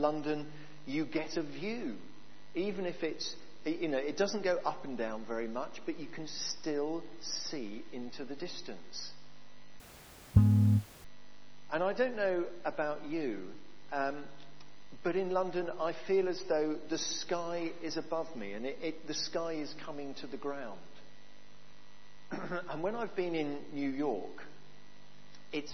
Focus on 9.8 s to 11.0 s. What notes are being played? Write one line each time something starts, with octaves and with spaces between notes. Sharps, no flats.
G#2 G#3 B3